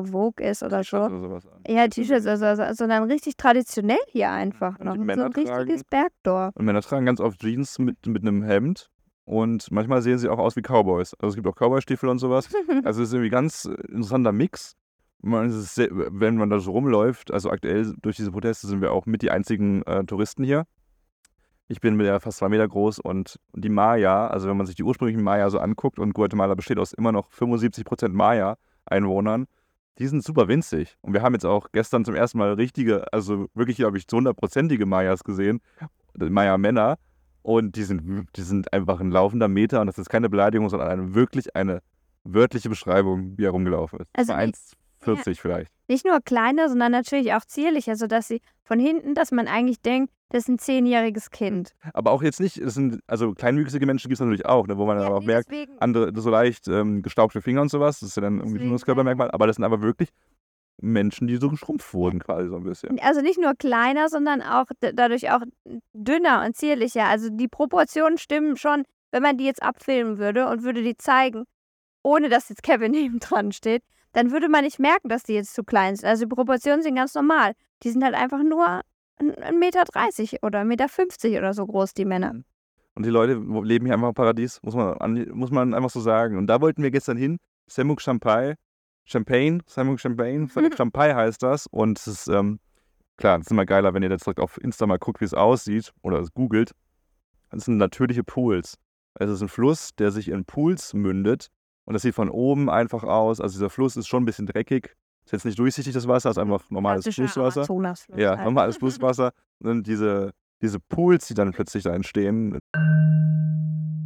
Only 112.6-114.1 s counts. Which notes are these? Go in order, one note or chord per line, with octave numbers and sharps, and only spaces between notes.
D#3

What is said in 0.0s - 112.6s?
vogue ist oder so. Oder sowas an. Ja, T-Shirts oder so, sondern richtig traditionell hier einfach noch. So ein richtiges tragen, Bergdorf. Und Männer tragen ganz oft Jeans mit, mit einem Hemd. Und manchmal sehen sie auch aus wie Cowboys. Also es gibt auch Cowboy-Stiefel und sowas. also es ist irgendwie ein ganz interessanter Mix man sehr, wenn man da so rumläuft, also aktuell durch diese Proteste sind wir auch mit die einzigen äh, Touristen hier. Ich bin ja fast zwei Meter groß und die Maya, also wenn man sich die ursprünglichen Maya so anguckt und Guatemala besteht aus immer noch 75 Prozent Maya-Einwohnern, die sind super winzig. Und wir haben jetzt auch gestern zum ersten Mal richtige, also wirklich, glaube ich, zu hundertprozentige Mayas gesehen, Maya-Männer. Und die sind, die sind einfach ein laufender Meter und das ist keine Beleidigung, sondern eine, wirklich eine wörtliche Beschreibung, wie er rumgelaufen ist. Also 40 ja. vielleicht. Nicht nur kleiner, sondern natürlich auch zierlicher, sodass sie von hinten, dass man eigentlich denkt, das ist ein zehnjähriges Kind. Aber auch jetzt nicht, das sind, also kleinwüchsige Menschen gibt es natürlich auch, ne, wo man ja, dann auch merkt, andere so leicht ähm, gestaubte Finger und sowas, das ist ja dann irgendwie ein Körpermerkmal, aber das sind aber wirklich Menschen, die so geschrumpft wurden, quasi so ein bisschen. Also nicht nur kleiner, sondern auch dadurch auch dünner und zierlicher. Also die Proportionen stimmen schon, wenn man die jetzt abfilmen würde und würde die zeigen, ohne dass jetzt Kevin neben dran steht, dann würde man nicht merken, dass die jetzt zu klein sind. Also die Proportionen sind ganz normal. Die sind halt einfach nur 1,30 Meter oder 1,50 Meter oder so groß, die Männer. Mhm. Und die Leute leben hier einfach im Paradies, muss man, muss man einfach so sagen. Und da wollten wir gestern hin. Samuk Champagne, Champagne, Samuk Champagne, Champagne heißt das. Und es ist, ähm, klar, es ist immer geiler, wenn ihr jetzt direkt auf Insta mal guckt, wie es aussieht oder es googelt. Das sind natürliche Pools. Es ist ein Fluss, der sich in Pools mündet und das sieht von oben einfach aus. Also dieser Fluss ist schon ein bisschen dreckig. Ist jetzt nicht durchsichtig, das Wasser, ist einfach normales Flusswasser. Ja, halt. normales Flusswasser. Und diese, diese Pools, die dann plötzlich da entstehen,